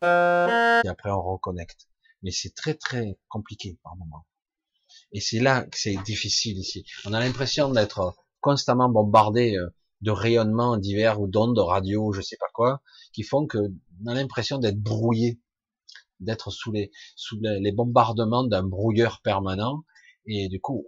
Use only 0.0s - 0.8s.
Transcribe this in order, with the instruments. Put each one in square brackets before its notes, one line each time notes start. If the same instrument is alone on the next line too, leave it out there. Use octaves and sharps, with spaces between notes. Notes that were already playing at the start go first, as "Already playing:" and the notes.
[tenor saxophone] F3
A#3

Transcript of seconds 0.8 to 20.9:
et après on reconnecte. Mais c'est très très compliqué par moment. Et c'est là que c'est difficile ici. On a l'impression d'être constamment bombardé euh, de rayonnements divers ou d'ondes de radio, je sais pas quoi, qui font que on a l'impression d'être brouillé, d'être sous les sous les, bombardements d'un brouilleur permanent. Et du coup,